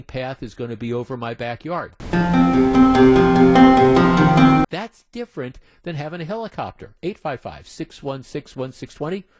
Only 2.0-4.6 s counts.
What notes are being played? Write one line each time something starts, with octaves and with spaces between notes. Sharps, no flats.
F3
C4
C3
C4
C3
F3
C3
C4
C3
F3
D#3
C4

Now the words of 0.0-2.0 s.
path is going to be over my backyard.